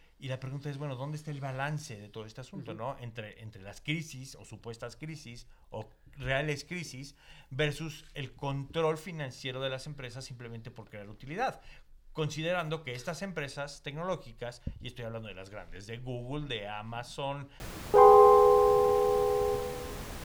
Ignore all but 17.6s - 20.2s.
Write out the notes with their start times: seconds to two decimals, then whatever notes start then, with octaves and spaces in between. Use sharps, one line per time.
17.94 G#4 B4 G5 C6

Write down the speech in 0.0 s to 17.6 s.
Y la pregunta es, bueno, ¿dónde está el balance de todo este asunto, no? Entre, entre las crisis o supuestas crisis o reales crisis versus el control financiero de las empresas simplemente por crear utilidad. Considerando que estas empresas tecnológicas, y estoy hablando de las grandes, de Google, de Amazon,